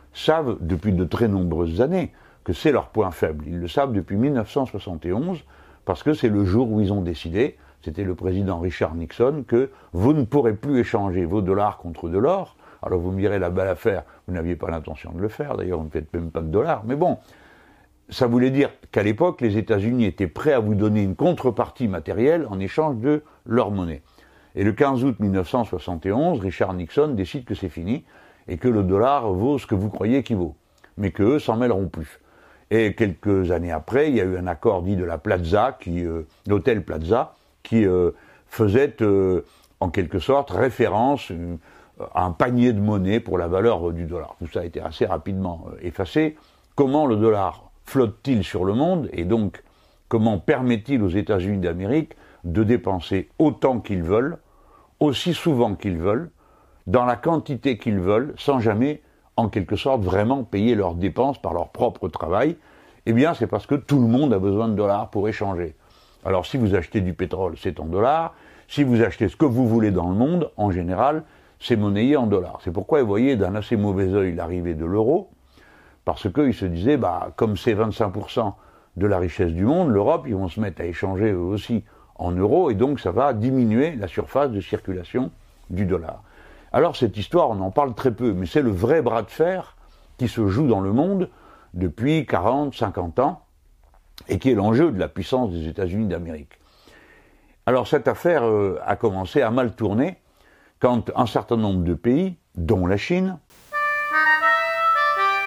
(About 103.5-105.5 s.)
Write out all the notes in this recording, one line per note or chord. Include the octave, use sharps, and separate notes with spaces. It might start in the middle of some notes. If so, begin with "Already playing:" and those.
D5
D#4
A#5
E5
D5
G4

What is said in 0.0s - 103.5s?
savent depuis de très nombreuses années que c'est leur point faible. Ils le savent depuis 1971 parce que c'est le jour où ils ont décidé c'était le président Richard Nixon, que vous ne pourrez plus échanger vos dollars contre de l'or. Alors vous me direz la belle affaire, vous n'aviez pas l'intention de le faire, d'ailleurs vous ne faites même pas de dollars, mais bon, ça voulait dire qu'à l'époque, les États-Unis étaient prêts à vous donner une contrepartie matérielle en échange de leur monnaie. Et le 15 août 1971, Richard Nixon décide que c'est fini et que le dollar vaut ce que vous croyez qu'il vaut, mais qu'eux s'en mêleront plus. Et quelques années après, il y a eu un accord dit de la Plaza, qui, euh, l'hôtel Plaza, qui euh, faisait euh, en quelque sorte référence à un panier de monnaie pour la valeur du dollar. Tout ça a été assez rapidement effacé. Comment le dollar flotte-t-il sur le monde et donc comment permet-il aux États-Unis d'Amérique de dépenser autant qu'ils veulent, aussi souvent qu'ils veulent, dans la quantité qu'ils veulent, sans jamais, en quelque sorte, vraiment payer leurs dépenses par leur propre travail, eh bien, c'est parce que tout le monde a besoin de dollars pour échanger. Alors, si vous achetez du pétrole, c'est en dollars. Si vous achetez ce que vous voulez dans le monde, en général, c'est monnayé en dollars. C'est pourquoi vous voyez d'un assez mauvais œil l'arrivée de l'euro, parce qu'ils se disaient, bah, comme c'est 25% de la richesse du monde, l'Europe, ils vont se mettre à échanger eux aussi en euros, et donc ça va diminuer la surface de circulation du dollar. Alors cette histoire, on en parle très peu, mais c'est le vrai bras de fer qui se joue dans le monde depuis 40, 50 ans, et qui est l'enjeu de la puissance des États-Unis d'Amérique. Alors cette affaire euh, a commencé à mal tourner quand un certain nombre de pays, dont la Chine